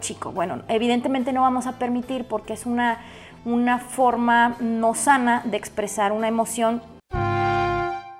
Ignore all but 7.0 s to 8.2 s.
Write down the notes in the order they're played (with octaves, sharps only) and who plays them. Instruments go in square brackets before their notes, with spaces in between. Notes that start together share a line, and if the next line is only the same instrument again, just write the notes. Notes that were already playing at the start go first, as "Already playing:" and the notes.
[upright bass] G#1 C#3 [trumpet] F4 [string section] G5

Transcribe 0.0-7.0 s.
chico. Bueno, evidentemente no vamos a permitir porque es una, una forma no sana de expresar una emoción